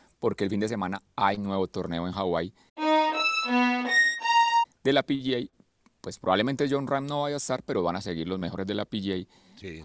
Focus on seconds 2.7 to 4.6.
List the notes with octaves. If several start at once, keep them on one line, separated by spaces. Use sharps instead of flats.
D#4
E6
B3
A#6
A#5